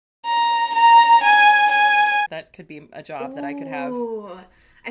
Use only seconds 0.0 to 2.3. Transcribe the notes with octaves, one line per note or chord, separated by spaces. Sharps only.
A#5
A#5
G#5
G#5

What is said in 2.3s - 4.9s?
That could be a job that I could have. I